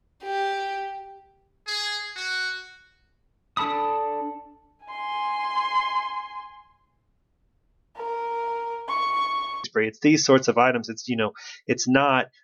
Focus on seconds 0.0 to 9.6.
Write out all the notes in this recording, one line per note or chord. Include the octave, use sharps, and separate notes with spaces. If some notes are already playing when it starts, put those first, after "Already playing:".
G4
G#4
F#4
D4 A4 A5 B5 D#6
G#5 C6
A#4
C#6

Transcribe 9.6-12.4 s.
spree it's these sorts of items. It's you know it's not